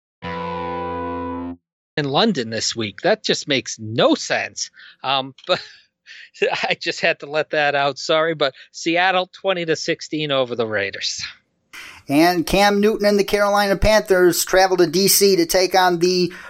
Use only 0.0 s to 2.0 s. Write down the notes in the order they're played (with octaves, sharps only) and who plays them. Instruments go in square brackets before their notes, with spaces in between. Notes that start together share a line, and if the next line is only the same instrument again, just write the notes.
[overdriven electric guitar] F2 [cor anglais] B4